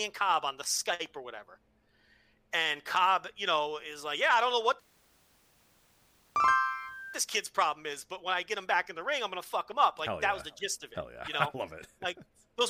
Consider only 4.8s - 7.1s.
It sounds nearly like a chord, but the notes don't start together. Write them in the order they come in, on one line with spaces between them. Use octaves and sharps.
D6 E6 C6 G6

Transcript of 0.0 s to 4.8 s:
and Cobb on the Skype or whatever. And Cobb, you know, is like, yeah, I don't know what